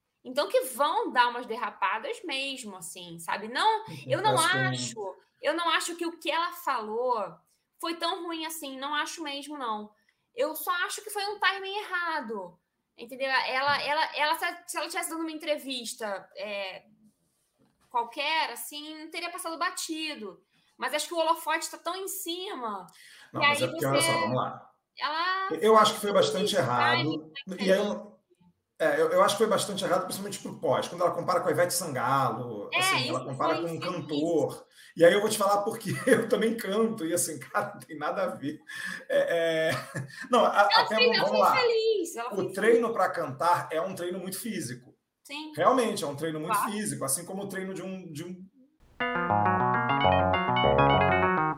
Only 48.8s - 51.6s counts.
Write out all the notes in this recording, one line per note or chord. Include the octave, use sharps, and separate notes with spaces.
B3 F5
F3
G#2
F#3
B2
A#3
C#3 F5
F#5
F#2
D#5
F3
F#3 F5
B2
F#5
C#2
C#3 G#5
F#5
F#2
G#4
F3 F#4
F#3
D#3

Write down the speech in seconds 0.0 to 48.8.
Então que vão dar umas derrapadas mesmo, assim, sabe? Não, eu não acho, eu não acho que o que ela falou foi tão ruim assim, não acho mesmo não. Eu só acho que foi um timing errado. Entendeu? Ela, ela, ela, se ela tivesse dando uma entrevista é, qualquer, assim, não teria passado batido. Mas acho que o holofote está tão em cima. Não, mas é porque, você... olha só, vamos lá. Ela... Eu acho que foi bastante errado. E aí eu, é, eu, eu, acho que foi bastante errado, principalmente pro pós, quando ela compara com a Ivete Sangalo, é, assim, ela compara com um cantor. E aí eu vou te falar porque eu também canto, e assim, cara, não tem nada a ver. É, é... Não, a, até fez, vamos lá. Feliz, o treino para cantar é um treino muito físico. Sim. Realmente, é um treino muito claro. físico, assim como o treino de um, de um